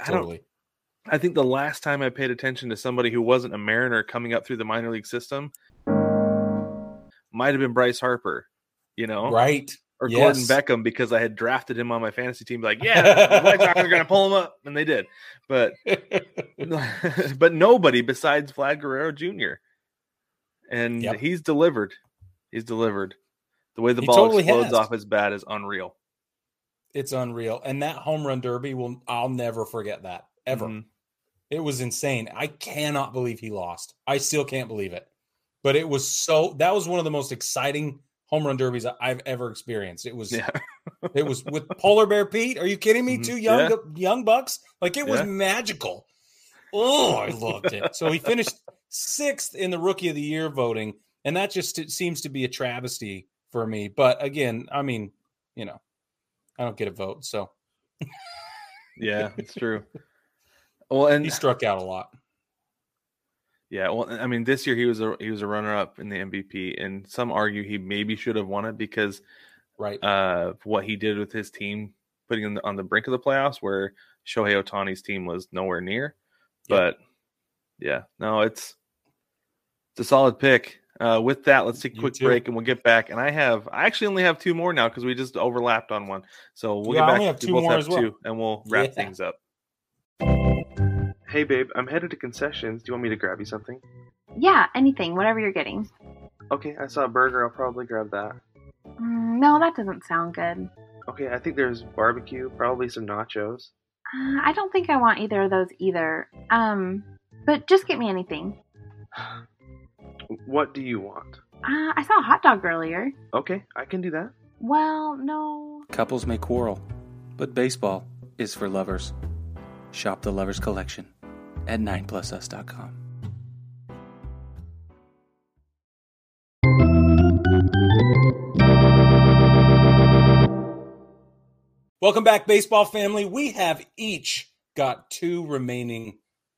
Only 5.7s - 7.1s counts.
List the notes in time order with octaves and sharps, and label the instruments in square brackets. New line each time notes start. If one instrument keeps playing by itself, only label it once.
[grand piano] G#2 D#3 A#3 C#4